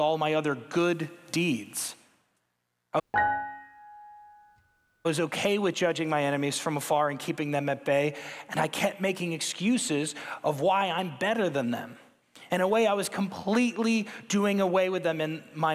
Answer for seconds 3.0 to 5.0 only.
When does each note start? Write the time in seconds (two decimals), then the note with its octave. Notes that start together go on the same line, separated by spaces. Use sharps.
3.14 G#5 F#6 A#6